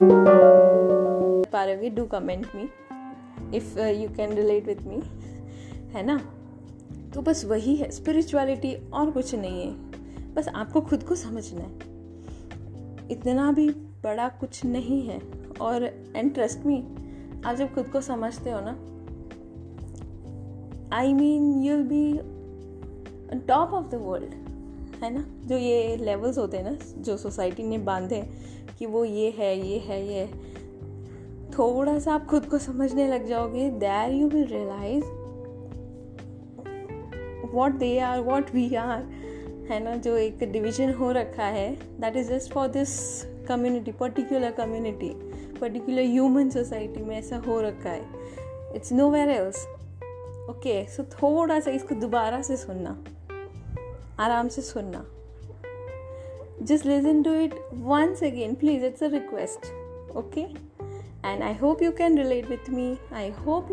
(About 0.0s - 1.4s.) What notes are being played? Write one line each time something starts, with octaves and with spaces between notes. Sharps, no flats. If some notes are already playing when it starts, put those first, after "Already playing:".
Already playing: G3 F#4
A#4
F#3 D5
F5
F#4
A4
D5
F5
F#4